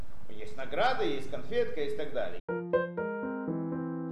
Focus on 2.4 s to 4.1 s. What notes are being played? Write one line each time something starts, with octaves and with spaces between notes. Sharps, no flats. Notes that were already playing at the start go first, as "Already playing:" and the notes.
F3 A#4
F3 C5
G#3 A#4
C4
E3
C4